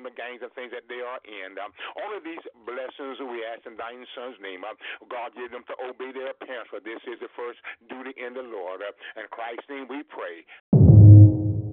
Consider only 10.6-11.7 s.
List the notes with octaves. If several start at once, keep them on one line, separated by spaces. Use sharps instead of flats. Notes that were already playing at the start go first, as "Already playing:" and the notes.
A#2
E2
G#2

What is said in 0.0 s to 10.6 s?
the gangs and things that they are in. Um, all of these blessings we ask in thine son's name. Uh, God give them to obey their parents, for this is the first duty in the Lord. Uh, in Christ's name we pray.